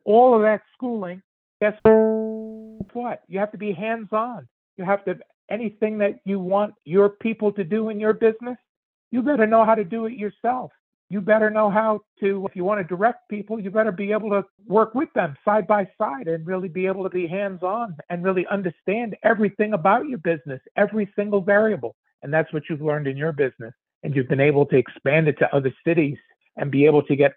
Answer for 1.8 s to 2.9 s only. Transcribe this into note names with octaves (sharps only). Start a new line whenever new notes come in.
A3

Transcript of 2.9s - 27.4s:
what? You have to be hands on. You have to, anything that you want your people to do in your business, you better know how to do it yourself you better know how to, if you want to direct people, you better be able to work with them side by side and really be able to be hands on and really understand everything about your business, every single variable. And that's what you've learned in your business. And you've been able to expand it to other cities and be able to get